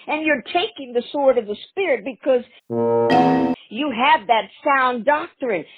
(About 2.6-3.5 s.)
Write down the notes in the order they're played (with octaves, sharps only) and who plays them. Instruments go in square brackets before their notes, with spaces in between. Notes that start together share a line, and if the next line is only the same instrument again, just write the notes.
[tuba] A#2
[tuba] E2 [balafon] C4 F5 F#5